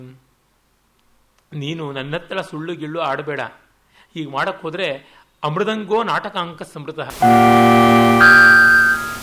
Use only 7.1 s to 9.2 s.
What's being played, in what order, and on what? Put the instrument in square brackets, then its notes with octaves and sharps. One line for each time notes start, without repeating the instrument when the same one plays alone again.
[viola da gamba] A#2 G4 [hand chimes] F#5
[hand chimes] D#6 F6 G#6 [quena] G6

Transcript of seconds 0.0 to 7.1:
ನೀನು ನನ್ನ ಸುಳ್ಳು ಗಿಳ್ಳು ಆಡಬೇಡ. ಹೀಗೆ ಮಾಡಕ್ಕೆ ಹೋದರೆ ಅಮೃದಂಗೋ ನಾಟಕ ಅಂಕ